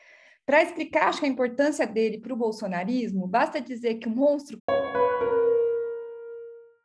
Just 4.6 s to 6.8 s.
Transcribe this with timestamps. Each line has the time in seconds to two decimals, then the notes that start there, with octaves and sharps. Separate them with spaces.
4.68 C#5
4.95 B4
5.21 A#4